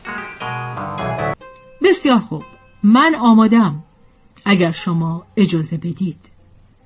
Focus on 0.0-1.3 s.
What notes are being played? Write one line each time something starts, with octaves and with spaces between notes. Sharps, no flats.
G#3 A#3 F#4
G4
B2 G#3 A#4 D#5
G2 D3 D#3
B1 E2 E3 G#4 G#5
A1 D2 F#3 B3 E4